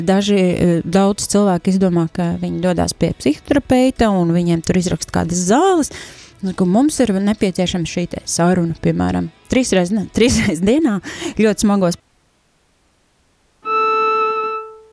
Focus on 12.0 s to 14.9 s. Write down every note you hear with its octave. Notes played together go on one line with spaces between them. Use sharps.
A4 E6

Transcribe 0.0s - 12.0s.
daži uh, daudz cilvēki izdomā, ka viņi dodas pie psihoterapeita un viņiem tur izraksta kādas zāles. Mums ir nepieciešama šī saruna, piemēram, trīs reizes, trīs reizes dienā, ļoti smagos